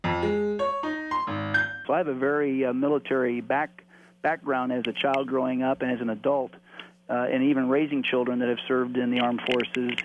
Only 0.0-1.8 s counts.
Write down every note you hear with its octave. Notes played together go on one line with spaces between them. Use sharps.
F2
G#3
C#5
D#4
C6
G#1
G6